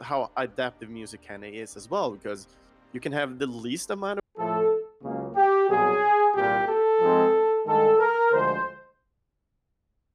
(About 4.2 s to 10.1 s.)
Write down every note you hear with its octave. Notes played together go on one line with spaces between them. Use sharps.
A2 F3 A3 A4
C#2 C#3 F#3 A#3
G4
C2 B2 F#3 G#4
C2 A#2 G3 G4
A4
G#2 F3 G#3 C4
G2 D#3 G#3 A4
A#4
D2 D3 F3 G#3 C5